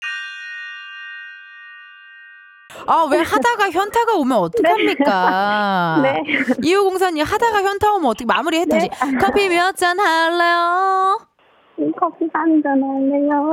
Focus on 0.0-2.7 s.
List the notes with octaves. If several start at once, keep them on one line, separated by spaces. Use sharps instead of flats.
D6 F#6 G6 A#6 D#7 F7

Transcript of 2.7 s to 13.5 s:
아, 왜 하다가 현타가 오면 어떡합니까? 네. 2504님, 하다가 현타 오면 어떻게 마무리 했다지. 네. 커피 몇 잔 할래요? 커피 한 잔 할래요.